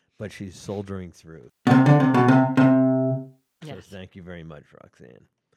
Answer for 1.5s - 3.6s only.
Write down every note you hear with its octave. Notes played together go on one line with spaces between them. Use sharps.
B2
C3
D3
C3
B2
C3
C3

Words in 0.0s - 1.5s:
but she's soldiering through.